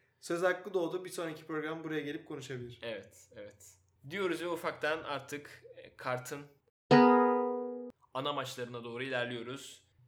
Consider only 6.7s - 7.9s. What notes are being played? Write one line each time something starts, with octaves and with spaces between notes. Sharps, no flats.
B3 G#4 A#4 B4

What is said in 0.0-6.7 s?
Söz hakkı doğdu. Bir sonraki program buraya gelip konuşabilir. Evet, evet. Diyoruz ve ufaktan artık e, kartın